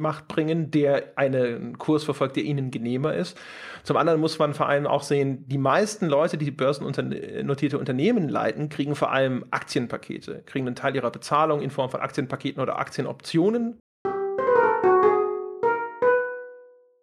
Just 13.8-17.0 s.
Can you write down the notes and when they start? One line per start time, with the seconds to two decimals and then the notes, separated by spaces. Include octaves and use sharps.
14.05 G4
14.38 C5
14.47 B4
14.55 A#4
14.63 A4
14.84 F#4
15.03 G#4
15.63 A#4
16.02 B4